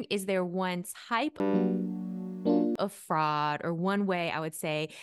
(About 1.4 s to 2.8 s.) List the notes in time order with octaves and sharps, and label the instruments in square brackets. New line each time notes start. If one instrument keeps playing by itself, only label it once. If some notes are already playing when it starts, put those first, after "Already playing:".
Already playing: [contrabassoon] G2 [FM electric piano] F#3 F#4
[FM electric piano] F#3 A#3 D4 F#4
[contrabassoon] F#2 [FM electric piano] A#3 D4 F4